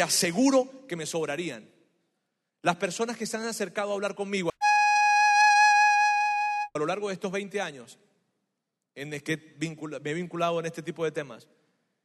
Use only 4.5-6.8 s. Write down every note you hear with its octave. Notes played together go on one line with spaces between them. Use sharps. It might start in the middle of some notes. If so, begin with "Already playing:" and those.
G#5